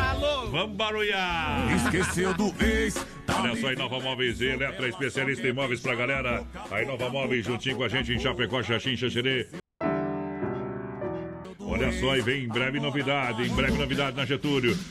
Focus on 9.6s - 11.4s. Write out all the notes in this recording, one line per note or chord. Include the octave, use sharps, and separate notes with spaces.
E2 D3 G3 E5
C#2 B2 G3
E2 B2 F#3 D5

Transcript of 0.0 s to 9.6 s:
Alô? Vamos barulhar. Esqueceu do ex. Olha só, Inova Móveis e Eletra, especialista em móveis pra galera. A Inova Móveis juntinho com a gente em Chapecó, Xaxim, Xaxerê.